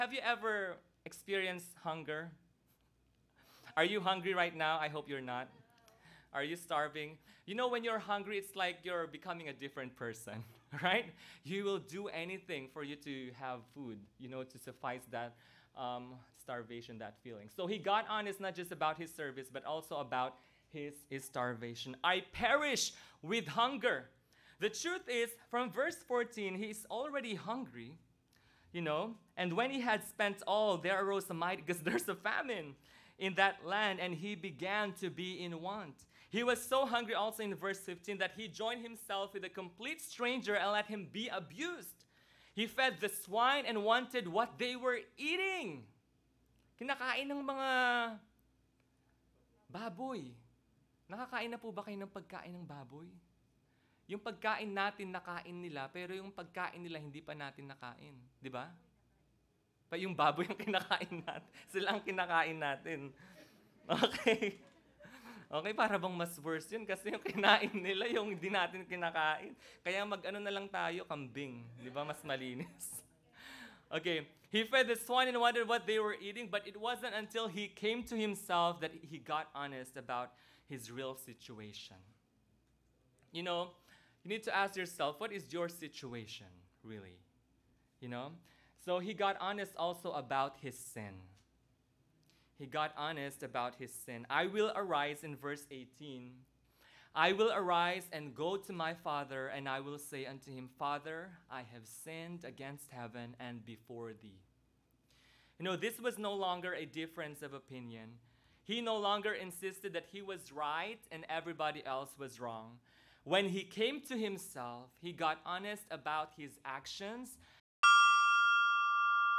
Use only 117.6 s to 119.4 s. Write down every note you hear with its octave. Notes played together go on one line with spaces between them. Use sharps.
D6 F6